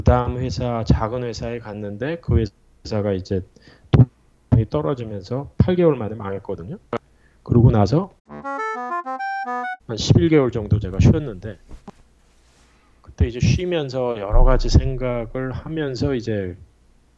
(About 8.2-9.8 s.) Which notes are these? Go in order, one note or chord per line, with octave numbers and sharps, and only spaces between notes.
D2
C#4
A4
B3
F4
C4
G5
B3
F#5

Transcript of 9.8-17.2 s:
한 11개월 정도 제가 쉬었는데 그때 이제 쉬면서 여러 가지 생각을 하면서 이제